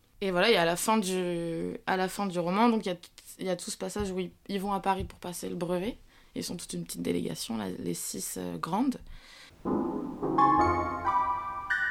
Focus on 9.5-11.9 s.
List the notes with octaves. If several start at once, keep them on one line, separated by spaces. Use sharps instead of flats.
E3 F3 G#3 B3 C4 D4
C#3 E3 F#3 C4 D#4
G#5 C6 C#6 A6
F2 F3 D#5 F5 C#7
G5 B5 D6
F#6 G6 A6 A#6